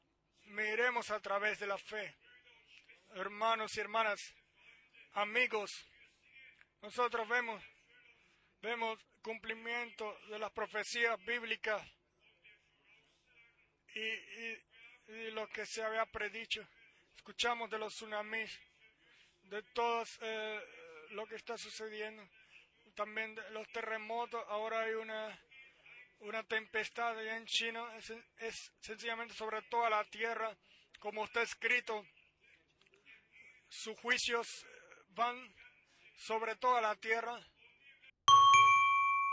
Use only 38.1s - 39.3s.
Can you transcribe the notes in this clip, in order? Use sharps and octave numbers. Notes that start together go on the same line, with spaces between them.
C#6
D7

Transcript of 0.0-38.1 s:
miremos a través de la fe. Hermanos y hermanas, amigos, nosotros vemos, vemos cumplimiento de las profecías bíblicas y, lo que se había predicho. Escuchamos de los tsunamis, de todo eh, lo que está sucediendo, también de los terremotos. Ahora hay una una tempestad allá en China, es, sencillamente sobre toda la tierra, como está escrito, sus juicios van sobre toda la tierra.